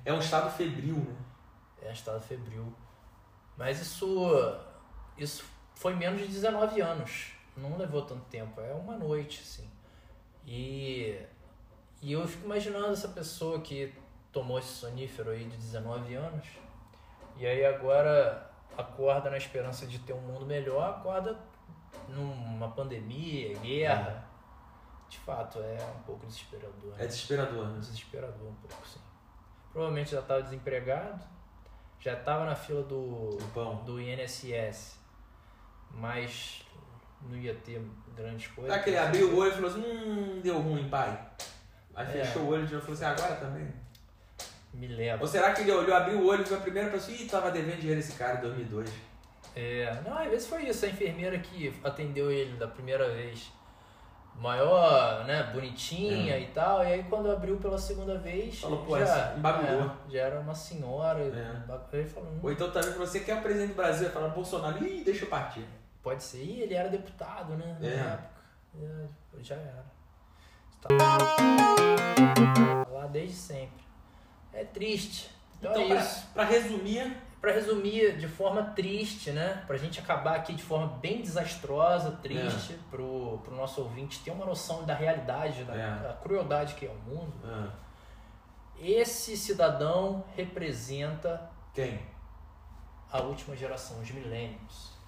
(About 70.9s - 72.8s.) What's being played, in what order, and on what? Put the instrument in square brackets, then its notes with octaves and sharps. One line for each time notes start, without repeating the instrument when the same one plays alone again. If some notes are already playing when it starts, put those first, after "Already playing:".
Already playing: [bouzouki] C#3
D#4
D#4
[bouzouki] A#3 [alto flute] C4
[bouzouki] G#4
F3
A#3
[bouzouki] C3 [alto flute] C4
[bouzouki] C3 [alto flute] A#3
[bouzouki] D#3 [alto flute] A#3